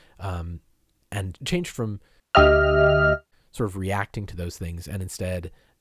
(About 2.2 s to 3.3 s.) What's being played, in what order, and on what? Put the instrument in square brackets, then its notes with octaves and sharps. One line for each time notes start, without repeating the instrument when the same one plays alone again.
[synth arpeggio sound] D2 G4 D#5 E5 F6